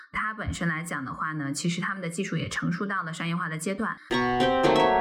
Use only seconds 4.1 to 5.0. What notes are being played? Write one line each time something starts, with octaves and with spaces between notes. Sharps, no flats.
B2 A#5 C#6
C4 G4 C5
D#3 F#3 A3 A#3
C#5 E5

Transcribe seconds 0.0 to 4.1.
它本身来讲的话呢，其实他们的技术也成熟到了商业化的阶段。